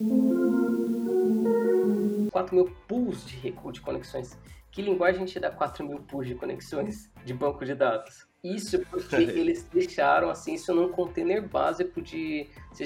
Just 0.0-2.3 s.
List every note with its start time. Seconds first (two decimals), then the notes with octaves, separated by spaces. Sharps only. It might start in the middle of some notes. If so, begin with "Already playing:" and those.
Already playing: A3
0.10 C4
0.30 F4
0.49 A#3
0.68 A#3
0.87 A#3
1.06 F#4
1.25 A3
1.45 A#4
1.64 F#4
1.83 G#3
2.02 G#3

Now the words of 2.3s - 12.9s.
4 mil pools de, de conexões. Que linguagem te dá 4 mil pools de conexões de banco de dados? Isso porque eles deixaram assim isso num container básico de. Você